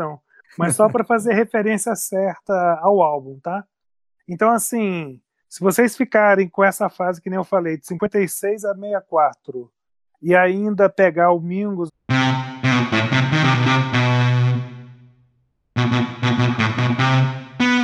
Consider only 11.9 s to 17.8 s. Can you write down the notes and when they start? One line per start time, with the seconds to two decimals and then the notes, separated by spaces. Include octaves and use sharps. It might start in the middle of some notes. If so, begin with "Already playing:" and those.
12.10 C3
12.64 C3
12.71 B2
12.92 A2
13.12 C3
13.32 D#3
13.43 C3
13.55 B2
13.66 C3
13.93 B2
15.77 B2
15.92 B2
16.23 B2
16.38 B2
16.59 A2
16.78 B2
16.99 C3
17.60 B3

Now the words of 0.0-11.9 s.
não. Mas só para fazer referência certa ao álbum, tá? Então, assim, se vocês ficarem com essa fase que nem eu falei, de 56 a 64, e ainda pegar o Mingus